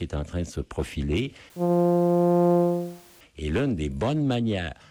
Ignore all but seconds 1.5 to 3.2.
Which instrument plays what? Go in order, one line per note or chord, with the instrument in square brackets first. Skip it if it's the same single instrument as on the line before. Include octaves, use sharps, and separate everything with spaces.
[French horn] F3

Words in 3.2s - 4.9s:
Et l'une des bonnes manières